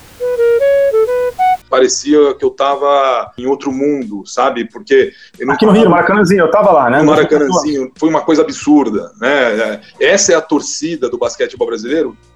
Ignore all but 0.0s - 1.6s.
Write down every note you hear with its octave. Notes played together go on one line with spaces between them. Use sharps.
B4
A#4
C#5
A4
B4
F#5